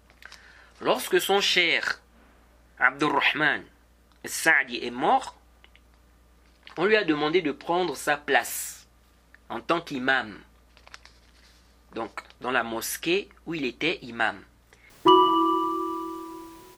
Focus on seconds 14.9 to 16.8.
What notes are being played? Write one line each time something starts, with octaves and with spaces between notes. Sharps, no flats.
E4 F#4 B5 D6 F#7